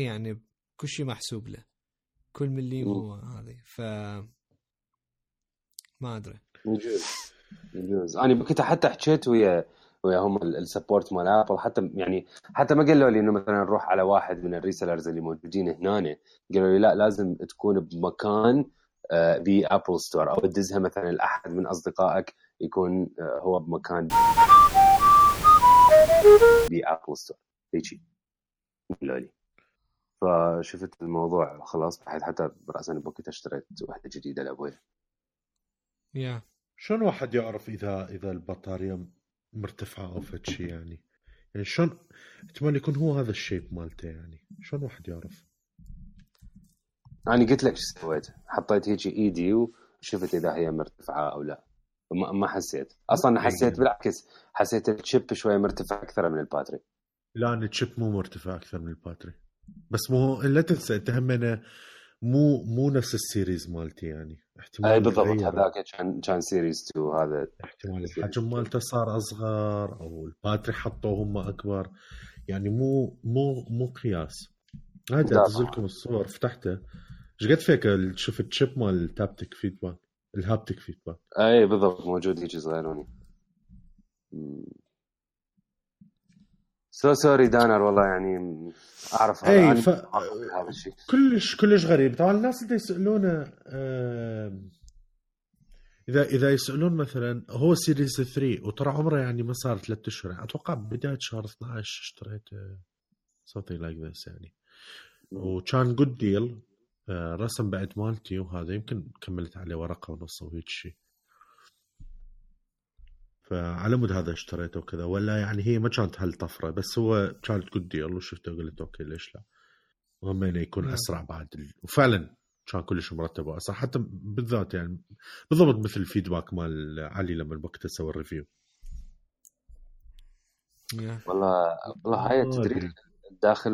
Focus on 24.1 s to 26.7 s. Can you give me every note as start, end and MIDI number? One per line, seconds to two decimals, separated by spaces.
24.13 24.32 82
24.37 24.44 82
24.49 24.66 86
24.74 24.96 79
25.00 25.27 86
25.44 25.57 87
25.61 25.87 83
25.90 26.04 75
26.08 26.23 76
26.23 26.36 68
26.40 26.58 70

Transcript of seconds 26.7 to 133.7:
ب Apple Store هيجي. قالوا لي. فشفت الموضوع خلاص بعد حتى براسا بوقتها اشتريت واحدة جديدة لأبوي. يا شلون واحد يعرف إذا إذا البطارية مرتفعة أو فد شيء يعني؟ يعني شلون احتمال يكون هو هذا ال shape مالته يعني. شلون واحد يعرف؟ أنا قلت لك شو سويت. حطيت هيك إيدي وشفت إذا هي مرتفعة أو لا. ما, ما حسيت. أصلا حسيت بالعكس. حسيت ال shape شوية مرتفع أكثر من الباتري. لا الشيب مو مرتفع أكثر من ال battery. بس مو لا تنسى أنت همنا مو مو نفس ال series مالتي يعني احتمال اي بالضبط. هذاك كان كان Series 2 هذا احتمال الحجم مالته صار أصغر أو الباتري حطوه هم أكبر. يعني مو مو مو قياس. هذا انزل لكم الصور فتحته. إيش قد فيك ال- شوف الشيب مال التابتك فيدباك الهابتك فيدباك؟ اي بالضبط موجود هيك صغيروني. سو سوري دانر والله يعني أعرف هذا. اي ف... هذا الشيء. كلش كلش غريب. طبعا الناس اللي يسالونه آم، اذا إذا يسألون مثلا هو series 3 وترى عمره يعني ما صار ثلاث أشهر. أتوقع بداية شهر 12 اشتريته something like this يعني. وكان good deal رسم بعد مالتي وهذا. يمكن كملت عليه ورقة ونص أو هيك شيء. فعلى مود هذا اشتريته وكذا. ولا يعني هي ما كانت هالطفرة بس هو كانت good deal وشفته وقلت okay ليش لا؟ وهم انه يكون نعم. أسرع بعد ال... وفعلا كان كلش مرتب واسرع حتى بالذات يعني بالضبط مثل ال feedback مال علي لما وقتها سوى ال review. والله والله هاي تدري. الداخل